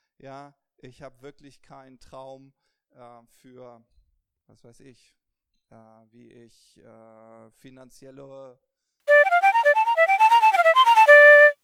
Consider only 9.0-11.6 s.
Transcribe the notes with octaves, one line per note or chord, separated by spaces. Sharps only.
D5
G5
F5
G5
A#5
D5
A5
A#5
E5
G5
A5
A#5
A5
G5
F5
E5
C6
A#5
A5
D5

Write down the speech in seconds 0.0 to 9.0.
Ja, ich habe wirklich keinen Traum äh, für, was weiß ich, äh, wie ich äh, finanzielle